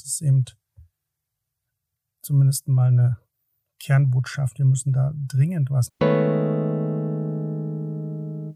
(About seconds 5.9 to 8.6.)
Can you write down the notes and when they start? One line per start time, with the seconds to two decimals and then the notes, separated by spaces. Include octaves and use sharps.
6.01 D#3 G#3 A3 B3 B4 C#5